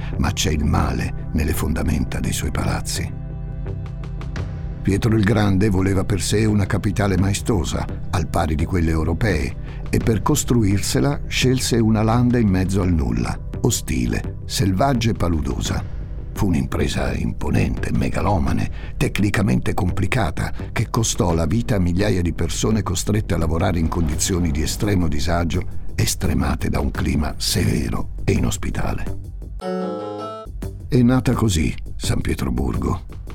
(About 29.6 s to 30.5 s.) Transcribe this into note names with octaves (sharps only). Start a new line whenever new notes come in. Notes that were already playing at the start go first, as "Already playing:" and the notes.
F#3 A4
G#2
G#2
A3